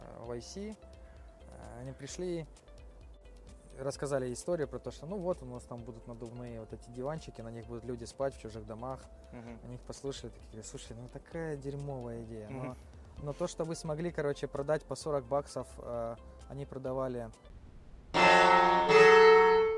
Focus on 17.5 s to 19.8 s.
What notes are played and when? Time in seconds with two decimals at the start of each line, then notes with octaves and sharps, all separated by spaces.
18.14 F2 F#3 F4
18.89 F#3 G#4 A4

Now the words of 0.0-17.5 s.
в IC, э, они пришли, рассказали историю про то, что ну вот у нас там будут надувные вот эти диванчики, на них будут люди спать в чужих домах. Uh-huh. Они их послушали, такие, слушай, ну такая дерьмовая идея. Uh-huh. Но, но то, что вы смогли, короче, продать по 40 баксов, э, они продавали